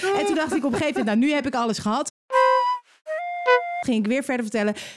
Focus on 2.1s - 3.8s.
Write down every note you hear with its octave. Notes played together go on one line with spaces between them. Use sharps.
C5 B5
D#5
F5
B4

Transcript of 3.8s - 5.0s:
Ging ik weer verder vertellen.